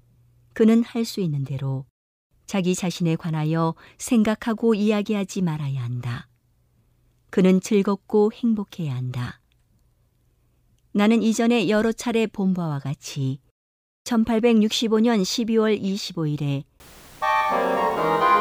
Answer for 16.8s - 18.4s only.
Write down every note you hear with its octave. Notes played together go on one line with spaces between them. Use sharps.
D#5 G5 A5 C#6 D6
F#3 G3 A#3 C4
D2 D3 A#5 C#6
E3 G#3 C#4 D#4 G#4 A#4
G#3 F4 G#4 B4 G5 C6